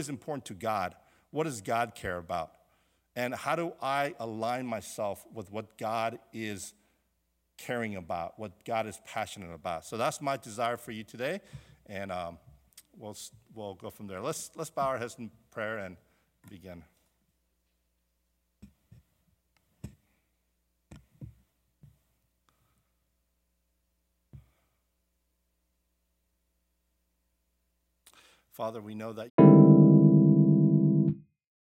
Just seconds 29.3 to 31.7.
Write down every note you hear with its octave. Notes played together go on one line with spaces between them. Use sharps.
D3 D#3 G3 G#3 C4 E4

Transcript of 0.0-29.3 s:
is important to God? What does God care about? And how do I align myself with what God is caring about, what God is passionate about? So that's my desire for you today. And um, we'll, we'll go from there. Let's, let's bow our heads in prayer and begin. Father, we know that